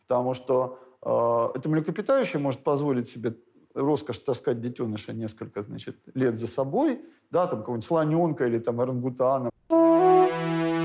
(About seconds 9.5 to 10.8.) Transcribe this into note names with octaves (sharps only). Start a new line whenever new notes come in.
E3 E4
F#4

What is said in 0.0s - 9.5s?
Потому что э, это млекопитающее может позволить себе роскошь таскать детеныша несколько значит, лет за собой, да, там какого-нибудь слоненка или там орангутана